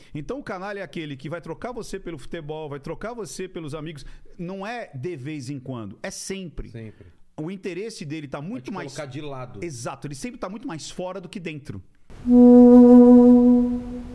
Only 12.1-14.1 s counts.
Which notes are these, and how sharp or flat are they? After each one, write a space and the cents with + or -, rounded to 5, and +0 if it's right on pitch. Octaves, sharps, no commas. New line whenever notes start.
B3 -15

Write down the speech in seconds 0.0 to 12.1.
Então o canalha é aquele que vai trocar você pelo futebol, vai trocar você pelos amigos. Não é de vez em quando, é sempre. Sempre. O interesse dele tá Vai muito te mais. colocar de lado. Exato, ele sempre tá muito mais fora do que dentro.